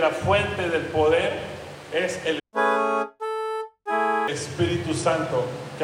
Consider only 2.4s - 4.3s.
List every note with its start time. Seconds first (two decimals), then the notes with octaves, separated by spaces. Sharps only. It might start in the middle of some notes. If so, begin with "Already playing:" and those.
2.55 A3 C#4 G#4 B4
3.21 A4
3.87 A3 E4 G#4